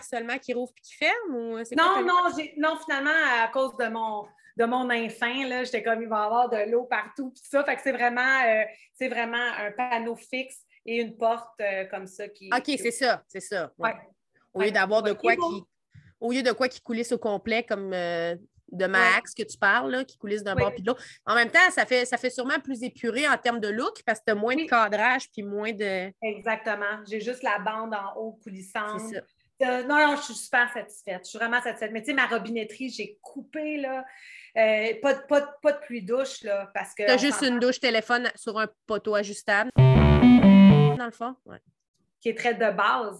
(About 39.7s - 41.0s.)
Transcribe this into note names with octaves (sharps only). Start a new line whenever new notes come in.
C3
D2
B3
G3
D3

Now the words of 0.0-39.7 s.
seulement qui rouvre et qui ferme? Ou non, non, non, finalement, à cause de mon, de mon infin, j'étais comme il va y avoir de l'eau partout, puis ça. Fait que c'est vraiment, euh, c'est vraiment un panneau fixe et une porte euh, comme ça qui. OK, c'est ça, c'est ça. Au lieu d'avoir de quoi qui. Au lieu de quoi qui coulisse au complet comme euh, de Max que tu parles, là, qui coulisse d'un bord puis de l'autre. En même temps, ça fait, ça fait sûrement plus épuré en termes de look parce que tu as moins de cadrage puis moins de. Exactement. J'ai juste la bande en haut coulissante. C'est ça. Euh, non, non, je suis super satisfaite. Je suis vraiment satisfaite. Mais tu sais, ma robinetterie, j'ai coupé, là. Euh, pas, de, pas, pas, de pluie douche, là, parce que... Tu as juste une douche téléphone sur un poteau ajustable,